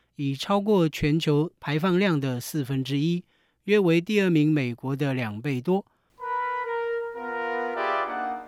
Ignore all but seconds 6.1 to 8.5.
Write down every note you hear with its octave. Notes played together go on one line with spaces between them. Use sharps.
A#4 B4 B5
A#4
B3 F4 A#4
F4 G4 G#4 B4 D5 E5
A#3 D4 D#4 F#5